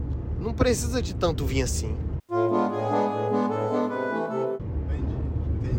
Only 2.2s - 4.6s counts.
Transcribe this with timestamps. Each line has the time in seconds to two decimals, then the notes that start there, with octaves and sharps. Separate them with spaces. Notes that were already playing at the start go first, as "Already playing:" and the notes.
2.31 A2 F4
2.51 G#3 B3 D4 F4
2.71 A2 G#4
2.90 G#3 B3 D4
3.11 A2
3.30 G#3 B3 D4
3.50 A2 A4
3.70 G#3 B3 D4
3.89 C3 B4
4.09 E3 A3
4.29 C3 A4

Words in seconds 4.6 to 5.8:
Entendi.